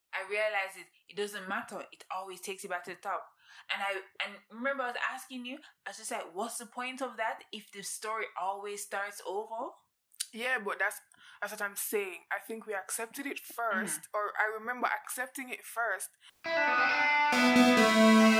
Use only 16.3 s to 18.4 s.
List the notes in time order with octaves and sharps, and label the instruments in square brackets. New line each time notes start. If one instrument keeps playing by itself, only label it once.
[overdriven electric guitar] E4
D4
B3
C4
D4
[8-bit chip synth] B3 [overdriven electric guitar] E4
[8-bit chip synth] B3
A3
[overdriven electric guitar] C4